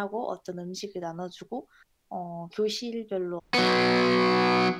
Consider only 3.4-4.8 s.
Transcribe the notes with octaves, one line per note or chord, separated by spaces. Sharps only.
F#3 B3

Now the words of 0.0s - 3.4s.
하고 어떤 음식을 나눠주고 어, 교실별로